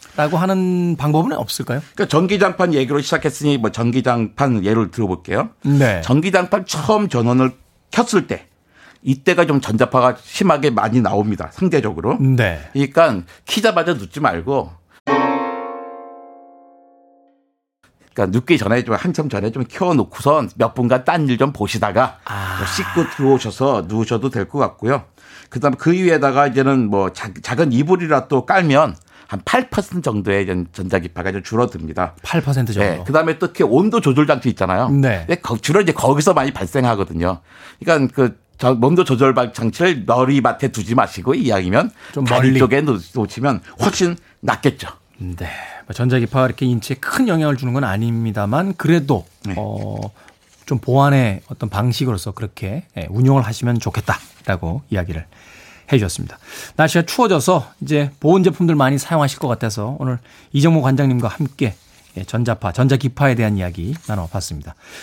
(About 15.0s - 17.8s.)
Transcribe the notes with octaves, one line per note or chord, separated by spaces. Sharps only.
C4 C#4 F4 A4 A#4 C#5